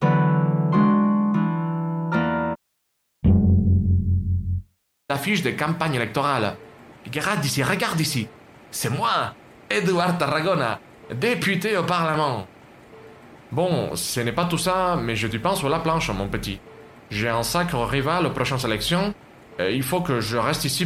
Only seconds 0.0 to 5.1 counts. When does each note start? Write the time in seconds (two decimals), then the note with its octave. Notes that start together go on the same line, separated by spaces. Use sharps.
0.01 D3 E3 F#3 B3 B4 D5
0.72 G#3 D4 F#4 C6
1.34 E3 D4
2.12 E2 A#3 B4 D5 A#5 F6
3.24 F1 F#2 A2 G#3